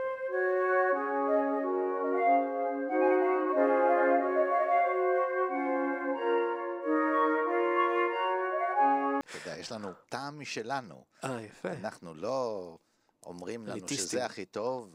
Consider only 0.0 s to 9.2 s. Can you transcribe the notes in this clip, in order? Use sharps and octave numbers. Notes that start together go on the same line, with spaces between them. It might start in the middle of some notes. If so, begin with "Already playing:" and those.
Already playing: C5
F#4 C#5
F#5
C#4 G#4 C#5
D#5
C#5
D#5
C#4 F#4 A#4
C#5
D#5
F5
C#4 G#4 C5
D#4 F#4 C5 F#5
G#5
F#5
F5
C#5
C#4 F4 G#4 C5 D#5
F5
D#5
F5
F#4 C#5 D#5
D#5
F5
D#5
F5
F#4 C5
C#4 F4 C5 F#5
F4 A#4 C#5 A#5
D#4 A#4 C#5
C#6
F4 A#4 C#5
C#6
F#4 C#5 A#5
D#5
F5
F#5
C#4 G#4 C#5 G#5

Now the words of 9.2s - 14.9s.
אתה יודע, יש לנו טעם משלנו. אה, יפה. אנחנו לא אומרים לנו אליטיסטים. שזה הכי טוב.